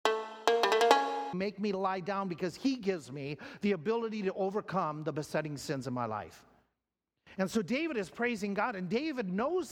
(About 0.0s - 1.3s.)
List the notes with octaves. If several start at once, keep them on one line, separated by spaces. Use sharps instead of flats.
A3
A#3
G3
A3
A#3
C#4